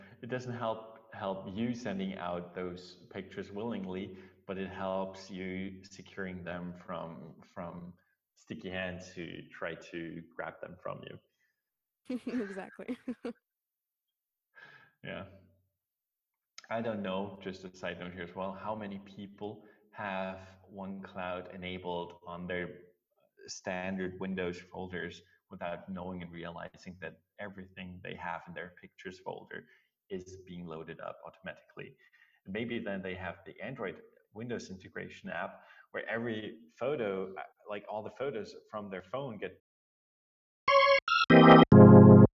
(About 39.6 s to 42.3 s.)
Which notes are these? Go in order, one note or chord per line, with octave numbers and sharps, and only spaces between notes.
C#5 C6 C#6
E6 F6
E3 A#3 C4 G4 D#5
G#2 C3 F3 G#3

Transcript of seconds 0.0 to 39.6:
it doesn't help help you sending out those pictures willingly, but it helps you securing them from from sticky hands who try to grab them from you. exactly. yeah. I don't know, just a side note here as well, how many people have OneCloud enabled on their standard Windows folders without knowing and realizing that everything they have in their pictures folder is being loaded up automatically. And maybe then they have the Android Windows integration app where every photo, uh, like all the photos from their phone, get